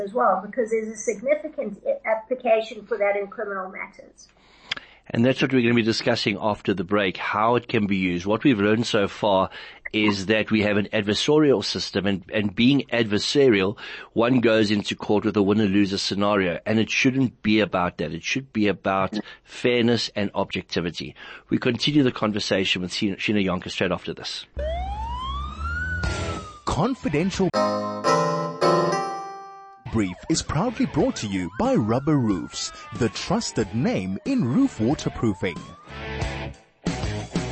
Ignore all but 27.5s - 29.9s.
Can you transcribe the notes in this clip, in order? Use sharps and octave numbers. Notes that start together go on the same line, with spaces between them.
G#2 C4 D#4
D3 E3 C4 A#4 B4
F#2 D3 E3 F3 C4 C#6
G4